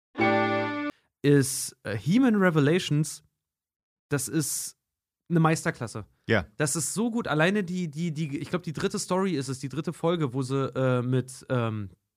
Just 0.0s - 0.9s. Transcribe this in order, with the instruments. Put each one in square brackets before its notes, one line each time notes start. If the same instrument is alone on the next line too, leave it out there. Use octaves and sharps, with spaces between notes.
[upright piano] A2 G4 C#7 [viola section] D4